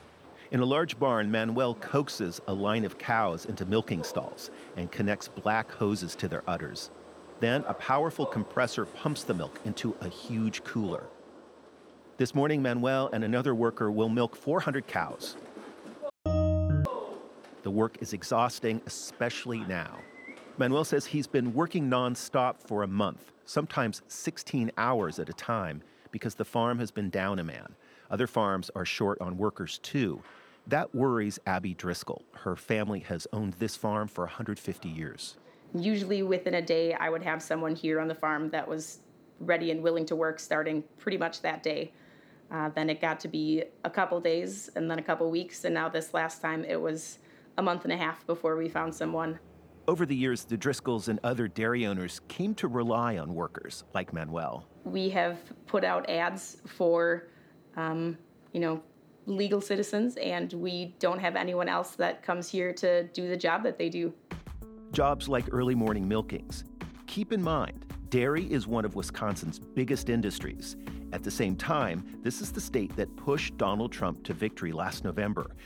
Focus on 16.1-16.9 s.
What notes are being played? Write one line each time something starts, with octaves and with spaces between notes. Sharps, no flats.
F2 D#4 D#5
D3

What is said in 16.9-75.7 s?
The work is exhausting, especially now. Manuel says he's been working nonstop for a month, sometimes 16 hours at a time, because the farm has been down a man. Other farms are short on workers too. That worries Abby Driscoll. Her family has owned this farm for 150 years. Usually within a day, I would have someone here on the farm that was ready and willing to work starting pretty much that day. Uh, then it got to be a couple days and then a couple weeks, and now this last time it was a month and a half before we found someone. Over the years, the Driscolls and other dairy owners came to rely on workers like Manuel. We have put out ads for, um, you know, legal citizens, and we don't have anyone else that comes here to do the job that they do. Jobs like early morning milkings. Keep in mind, Dairy is one of Wisconsin's biggest industries. At the same time, this is the state that pushed Donald Trump to victory last November,